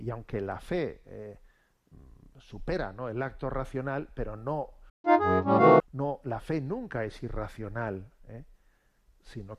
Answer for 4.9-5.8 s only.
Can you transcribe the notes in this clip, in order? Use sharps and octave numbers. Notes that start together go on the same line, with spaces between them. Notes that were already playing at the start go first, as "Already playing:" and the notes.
D#4 F4 F5
F#2 G#4
A2 G3 C#4
C3 D#3 E3 A3 F#4 F5